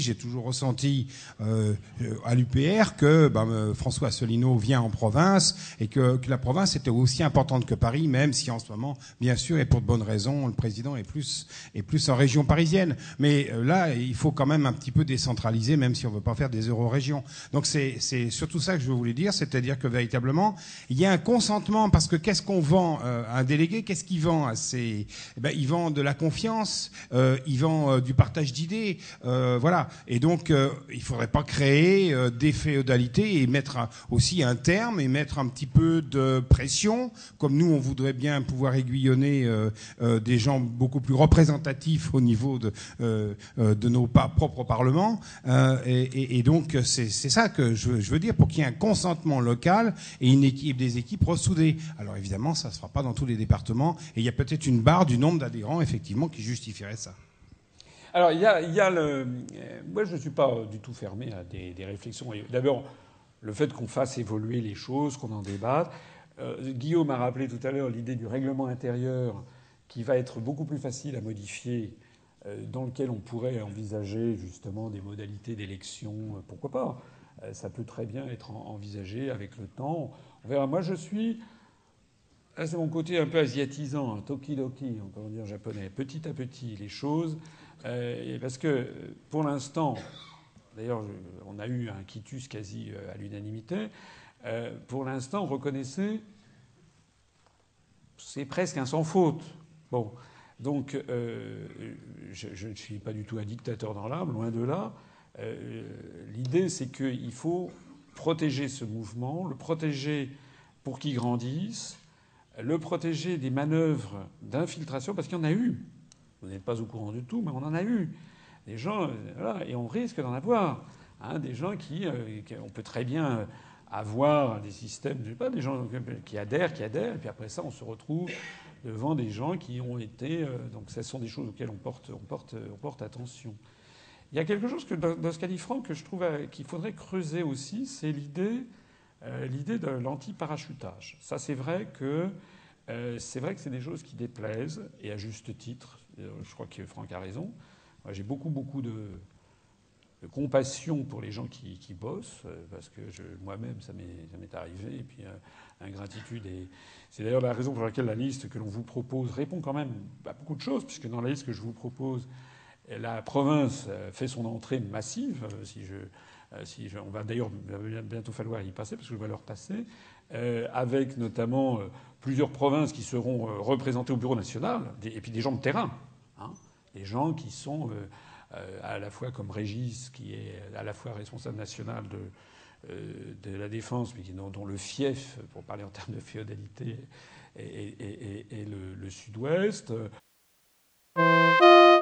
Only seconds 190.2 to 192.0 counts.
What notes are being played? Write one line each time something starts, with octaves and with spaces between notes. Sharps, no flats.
E3 C5
F4 D#5